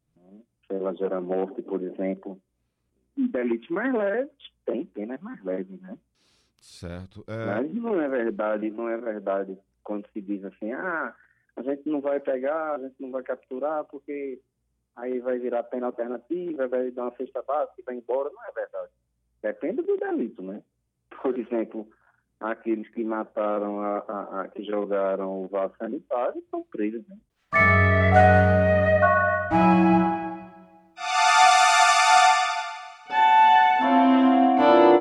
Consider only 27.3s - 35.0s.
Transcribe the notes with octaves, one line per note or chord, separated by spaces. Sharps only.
F#2 G#3 E5 D6 A6 C#7
D#5 F#5 F#6
F5 C#6 F#6
F#3 E4 G#5
F5 F#5 A5 D6 D#6
F#5 A5
C4 E4 C#5 F5
F5 F#5
A#2 D#3 B3 D4 E4